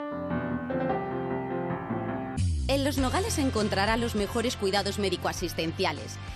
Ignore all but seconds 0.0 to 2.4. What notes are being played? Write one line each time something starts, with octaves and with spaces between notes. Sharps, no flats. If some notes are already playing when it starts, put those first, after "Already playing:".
Already playing: D4
F1
E2 B2
E2
D3 F3 C4
C4
C2 G4
C3 F3
C2
C3 F3
A1
A2 F3
C2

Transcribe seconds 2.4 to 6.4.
En Los Nogales encontrará los mejores cuidados médico-asistenciales.